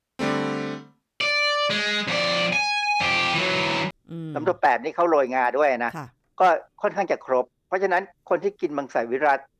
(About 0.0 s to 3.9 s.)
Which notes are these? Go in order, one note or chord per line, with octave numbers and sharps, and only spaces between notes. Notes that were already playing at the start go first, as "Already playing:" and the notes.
D3 G3 A3 C4
D5
G#3
F2 D5
G#5
F2 G4
E3 F#3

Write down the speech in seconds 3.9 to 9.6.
อืมขนมถั่วแปบนี่เขาโรยงาด้วยนะค่ะก็ค่อนข้างจะครบ เพราะฉะนั้นคนที่กินมังสวิรัต